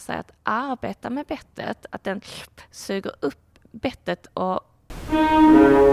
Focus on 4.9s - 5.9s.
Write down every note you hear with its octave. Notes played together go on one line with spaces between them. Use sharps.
D#4
C#3